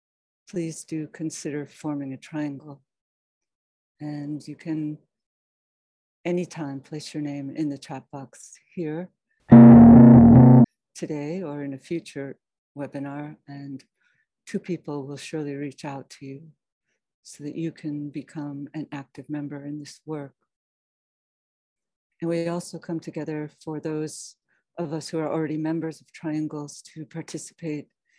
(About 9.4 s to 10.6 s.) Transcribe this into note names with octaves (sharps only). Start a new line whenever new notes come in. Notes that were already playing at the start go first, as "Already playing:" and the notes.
C3 A#3
E1
C3
E1
C3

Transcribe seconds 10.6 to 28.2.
today or in a future webinar and two people will surely reach out to you so that you can become an active member in this work. And we also come together for those of us who are already members of Triangles to participate